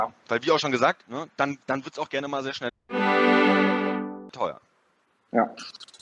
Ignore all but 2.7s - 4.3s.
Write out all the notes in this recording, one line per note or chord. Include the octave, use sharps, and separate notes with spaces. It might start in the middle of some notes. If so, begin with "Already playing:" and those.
G3 B3 D4 A4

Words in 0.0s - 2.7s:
Ja. Weil, wie auch schon gesagt, ne, dann, dann wird es auch gerne mal sehr schnell